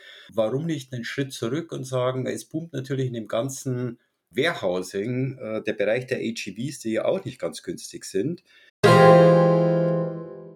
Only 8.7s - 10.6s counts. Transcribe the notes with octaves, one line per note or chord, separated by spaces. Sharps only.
E3 G#3 F4 G4 G#4 C5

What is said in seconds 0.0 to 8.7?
Warum nicht einen Schritt zurück und sagen, es boomt natürlich in dem ganzen Warehousing, äh, der Bereich der AGVs, die ja auch nicht ganz günstig sind